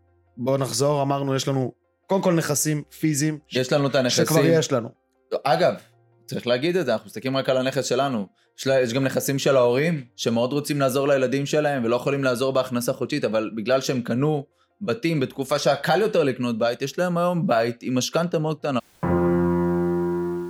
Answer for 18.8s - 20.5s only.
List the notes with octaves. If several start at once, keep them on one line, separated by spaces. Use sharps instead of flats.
F2 F3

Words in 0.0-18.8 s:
בואו נחזור, אמרנו, יש לנו קודם כל נכסים פיזיים. יש לנו את הנכסים. שכבר יש לנו. אגב, צריך להגיד את זה, אנחנו מסתכלים רק על הנכס שלנו. יש, לה, יש גם נכסים של ההורים, שמאוד רוצים לעזור לילדים שלהם ולא יכולים לעזור בהכנסה חודשית, אבל בגלל שהם קנו בתים בתקופה שהיה קל יותר לקנות בית, יש להם היום בית עם משכנתה מאוד קטנה